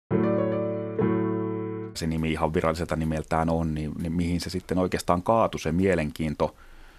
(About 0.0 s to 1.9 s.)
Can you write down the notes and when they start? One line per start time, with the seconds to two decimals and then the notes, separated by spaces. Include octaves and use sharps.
0.11 A2 F#3 A3
0.23 D5
0.38 C#5
0.52 D5
0.99 A2 F#3 A3